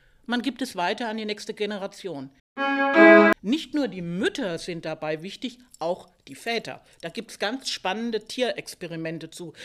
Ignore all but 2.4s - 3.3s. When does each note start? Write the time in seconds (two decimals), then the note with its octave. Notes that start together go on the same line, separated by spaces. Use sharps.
2.58 C#4
2.93 G#3 E4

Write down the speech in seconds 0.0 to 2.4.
man gibt es weiter an die nächste Generation.